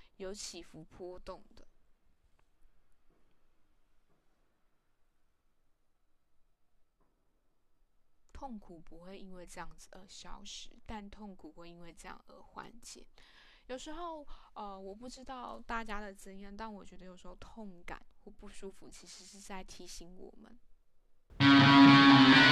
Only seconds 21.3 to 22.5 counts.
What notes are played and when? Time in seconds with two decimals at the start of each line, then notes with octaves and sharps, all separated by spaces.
21.41 C#3
21.59 C3
21.63 C#3
21.87 C#3
22.09 C3
22.32 D3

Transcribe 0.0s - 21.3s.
有起伏波动的。痛苦不会因为这样子而消失，但痛苦会因为这样而缓解。有时候，呃，我不知道大家的经验，但我觉得有时候痛感或不舒服，其实是在提醒我们